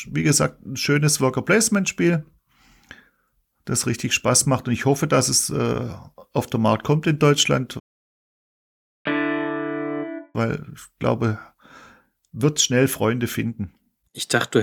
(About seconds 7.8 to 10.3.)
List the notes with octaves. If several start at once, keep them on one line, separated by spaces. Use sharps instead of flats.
D3 D4 E4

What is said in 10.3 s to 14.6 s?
weil ich glaube, wird schnell Freunde finden. Ich dachte, du